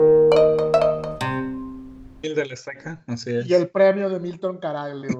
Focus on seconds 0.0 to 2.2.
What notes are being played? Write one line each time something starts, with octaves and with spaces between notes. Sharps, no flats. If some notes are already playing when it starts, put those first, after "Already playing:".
Already playing: D#2 D#3
D5
D#5
D#5
E5
D#5
D#5
C3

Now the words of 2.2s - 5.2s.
10.000 del Azteca, así es. y el premio de Milton Caraglio,